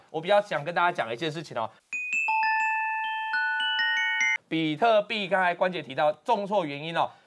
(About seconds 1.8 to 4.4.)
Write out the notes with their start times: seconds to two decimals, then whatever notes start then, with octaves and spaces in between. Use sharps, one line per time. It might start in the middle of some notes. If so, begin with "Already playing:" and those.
1.93 D#7
2.13 E7
2.28 A5
2.43 A6
2.60 E7
3.04 G7
3.33 F#6
3.60 F#7
3.79 A#6
3.97 C#7
4.21 C7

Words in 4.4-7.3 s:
比特币刚才关姐提到重挫原因哦，